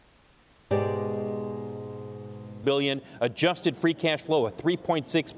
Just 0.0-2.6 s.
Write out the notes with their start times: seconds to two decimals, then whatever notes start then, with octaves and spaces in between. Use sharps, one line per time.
0.71 G#2 B2 G#3 G4 D5